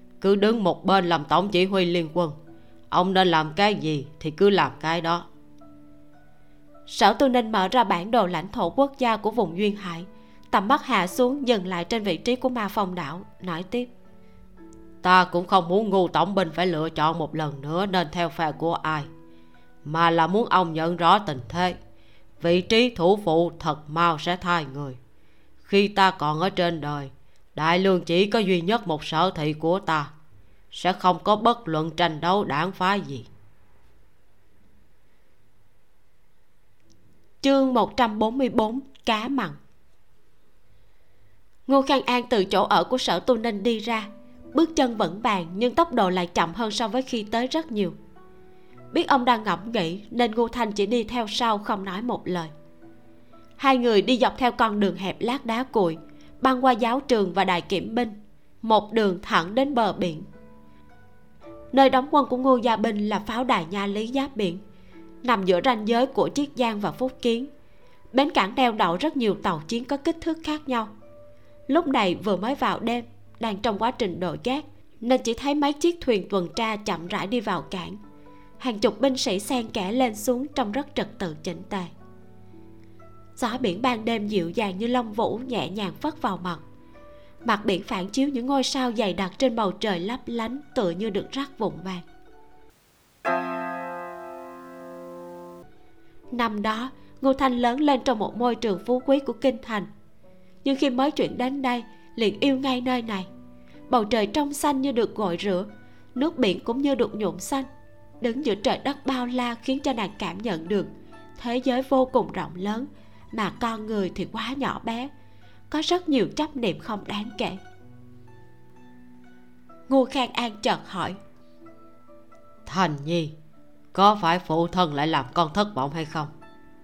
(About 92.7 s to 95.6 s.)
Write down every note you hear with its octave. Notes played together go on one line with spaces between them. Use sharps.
F3 C4 E5 G#5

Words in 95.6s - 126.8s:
Năm đó, ngô thanh lớn lên trong một môi trường phú quý của kinh thành. Nhưng khi mới chuyển đến đây, liền yêu ngay nơi này. Bầu trời trong xanh như được gội rửa nước biển cũng như được nhuộm xanh. Đứng giữa trời đất bao la khiến cho nàng cảm nhận được thế giới vô cùng rộng lớn mà con người thì quá nhỏ bé có rất nhiều chấp niệm không đáng kể. Ngô khang an chợt hỏi thành nhi có phải phụ thân lại làm con thất vọng hay không?